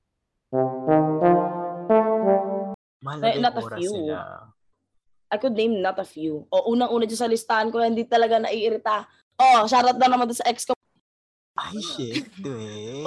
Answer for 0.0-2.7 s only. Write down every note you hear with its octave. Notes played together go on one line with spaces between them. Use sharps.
C3
D#3
F3
A3
G3